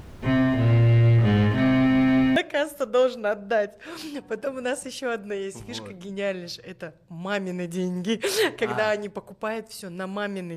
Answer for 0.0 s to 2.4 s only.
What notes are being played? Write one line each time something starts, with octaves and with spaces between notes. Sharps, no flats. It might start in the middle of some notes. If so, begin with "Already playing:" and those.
C3
A#2
G#2
C3